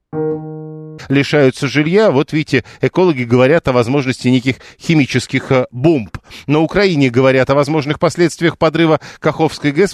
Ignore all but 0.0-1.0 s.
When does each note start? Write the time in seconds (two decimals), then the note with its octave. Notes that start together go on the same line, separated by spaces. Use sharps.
0.13 D#3
0.31 D#3